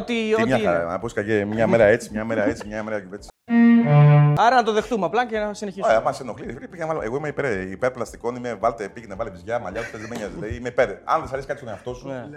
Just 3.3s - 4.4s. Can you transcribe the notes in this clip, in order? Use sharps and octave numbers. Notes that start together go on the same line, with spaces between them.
A#3
D3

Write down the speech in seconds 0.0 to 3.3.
ό,τι, Τι ό,τι μια χαρά. είναι. Να πω και μια μέρα έτσι, μια μέρα έτσι, μια μέρα έτσι.